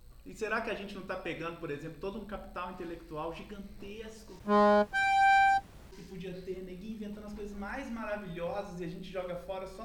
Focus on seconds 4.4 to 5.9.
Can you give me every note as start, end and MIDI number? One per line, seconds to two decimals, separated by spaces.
4.47 4.81 56
4.94 5.57 79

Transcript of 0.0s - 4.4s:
E será que a gente não tá pegando, por exemplo, todo um capital intelectual gigantesco